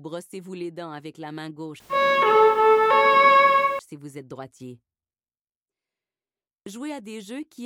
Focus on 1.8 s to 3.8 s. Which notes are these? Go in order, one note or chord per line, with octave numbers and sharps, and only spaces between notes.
C#5
A4
A4
C#5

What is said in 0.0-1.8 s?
brossez-vous les dents avec la main gauche